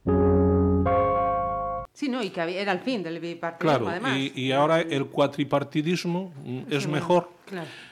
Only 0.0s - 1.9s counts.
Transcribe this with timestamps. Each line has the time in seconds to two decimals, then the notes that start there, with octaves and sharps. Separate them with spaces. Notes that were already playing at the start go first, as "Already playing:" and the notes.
0.05 G#1 F2 F#3 C#4 G#4
0.85 G#1 C5 F5 C#6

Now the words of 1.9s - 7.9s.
Sí, no, y que había, era el fin del bipartidismo, claro, además. Y, y ahora el cuatripartidismo mm, es mejor. Claro.